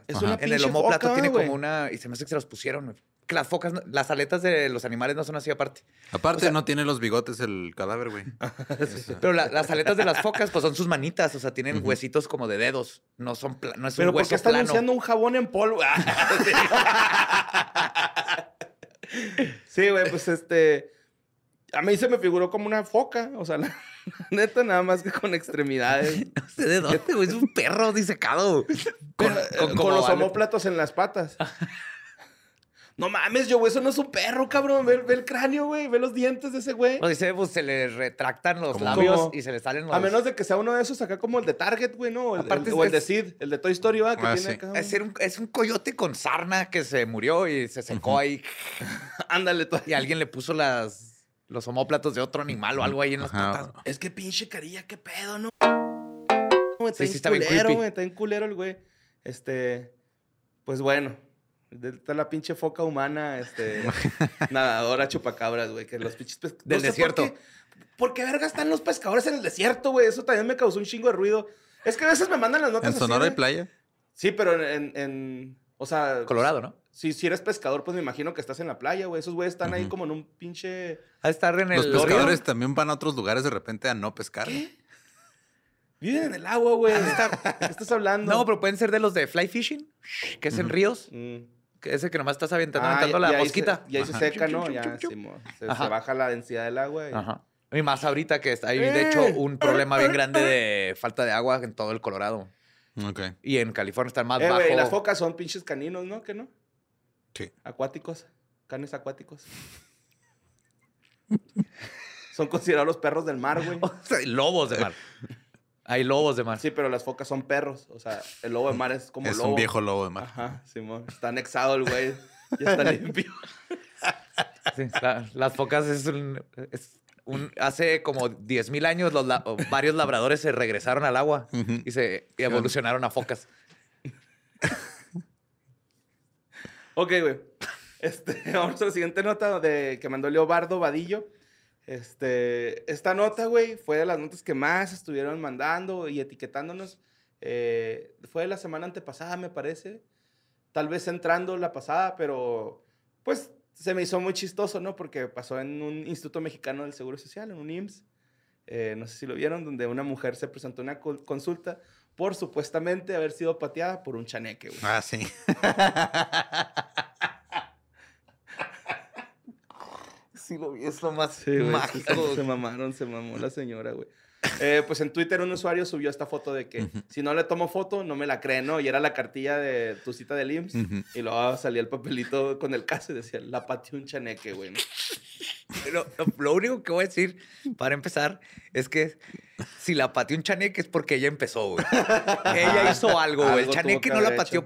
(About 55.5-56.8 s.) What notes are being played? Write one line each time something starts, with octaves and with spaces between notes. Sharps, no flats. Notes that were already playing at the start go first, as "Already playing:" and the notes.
D#3 A#3
A3 C4
F#4 C5 B5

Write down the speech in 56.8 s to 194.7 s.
güey? Sí, está bien culero, güey. Está bien culero el güey. Este. Pues bueno. Está la pinche foca humana, este. nadadora chupacabras, güey. Que los pinches pes- Del desierto. Por qué, ¿Por qué verga están los pescadores en el desierto, güey? Eso también me causó un chingo de ruido. Es que a veces me mandan las notas. En Sonora hay playa. Sí, pero en, en, en- O sea. Colorado, ¿no? Si, si eres pescador, pues me imagino que estás en la playa, güey. Esos güeyes están ahí como en un pinche. De estar en Los el pescadores río. también van a otros lugares de repente a no pescar. Viven en el agua, güey. ¿Qué estás hablando? No, pero pueden ser de los de fly fishing, que es en ríos. Mm. Ese que nomás estás aventando, Ah, aventando y- la y mosquita. Se, y ahí se Ajá. seca, Chup, ¿no? chup, Ya, chup, se, se baja la densidad del agua. y- Ajá. Y más ahorita que está- hay, de hecho, un problema bien grande de falta de agua en todo el Colorado. Ok. Y en California está más Eh, bajo. güey, las focas son pinches caninos, ¿no? ¿Qué no? Sí. Acuáticos. Canes acuáticos. son considerados los perros del mar, güey. O sea, lobos de mar. Hay lobos de mar. Sí, pero las focas son perros. O sea, el lobo de mar es como Es lobo. un viejo lobo de mar. Ajá, Simón. Está anexado el güey. Ya está limpio. Sí, la- las focas es un, es un- Hace como 10 mil años los la- varios labradores se regresaron al agua y se y evolucionaron a focas. Ok, güey. Este, vamos a la siguiente nota de, que mandó Leobardo Vadillo. Este, esta nota, güey, fue de las notas que más estuvieron mandando y etiquetándonos. Eh, fue de la semana antepasada, me parece. Tal vez entrando la pasada, pero pues se me hizo muy chistoso, ¿no? Porque pasó en un Instituto Mexicano del Seguro Social, en un IMSS. Eh, no sé si lo vieron, donde una mujer se presentó a una consulta por supuestamente haber sido pateada por un chaneque, güey. Ah, sí. Sí, lo vi, es lo más Sí, güey, mágico. Se, se mamaron, se mamó la señora, güey. Eh, pues en Twitter un usuario subió esta foto de que si no le tomo foto, no me la creen, ¿no? Y era la cartilla de tu cita del IMSS. Y luego salía el papelito con el caso y decía, la pateó un chaneque, güey. ¿no? Lo, lo- lo único que voy a decir para empezar es que si la pateó un chaneque es porque ella empezó, güey. ella hizo algo, güey. El chaneque no la pateó hecho.